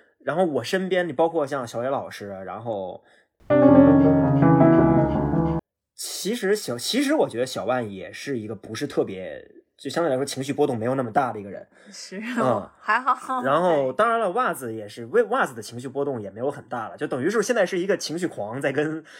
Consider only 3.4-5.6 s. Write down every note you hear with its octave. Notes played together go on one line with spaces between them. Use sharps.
C3 D4
C#4
F2
C#4
D#3
D#3
C#3
E3
B2 E4
C#2
D2 D#4
D2
E3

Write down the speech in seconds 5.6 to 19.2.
其实小，其实我觉得小万也是一个不是特别，就相对来说情绪波动没有那么大的一个人。是，嗯还好。然 后，当然了，袜子也是，为袜子的情绪波动也没有很大了，就等于是现在是一个情绪狂在跟